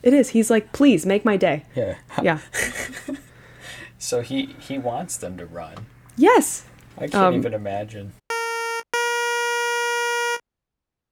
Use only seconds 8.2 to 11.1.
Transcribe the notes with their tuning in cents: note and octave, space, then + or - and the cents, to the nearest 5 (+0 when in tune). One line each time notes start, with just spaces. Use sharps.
A#4 -20
A#4 +35